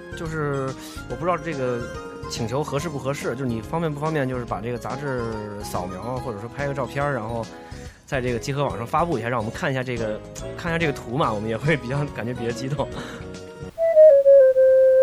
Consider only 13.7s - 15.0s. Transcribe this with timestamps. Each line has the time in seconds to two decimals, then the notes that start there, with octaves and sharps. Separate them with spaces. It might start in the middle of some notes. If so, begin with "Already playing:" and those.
13.79 E5
13.94 D#5
14.09 C#5
14.24 C#5
14.40 C5
14.54 C5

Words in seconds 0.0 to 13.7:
就是我不知道这个请求合适不合适，就是你方便不方便，就是把这个杂志扫描或者说拍个照片，然后在这个集合网上发布一下，让我们看一下这个看一下这个图嘛，我们也会比较感觉比较激动。